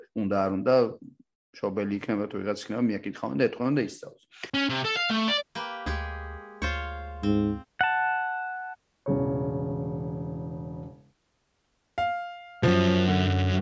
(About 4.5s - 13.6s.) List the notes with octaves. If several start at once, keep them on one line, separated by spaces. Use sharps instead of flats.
C#4
C3
A4
F5
A3
D5
A#3 G4 B4
D2 G#3 G4 G#4
D2 F4 C5 C#5
G#2 C4
F#5 A5
E1 A1 C#3 C#5
F5
C2 F#2 F3
D3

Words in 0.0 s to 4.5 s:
უნდა არ უნდა შობელი იქნება თუ ვიღაც იქნება მიაკითხავენ და ეთქვენ და ისწავლოს.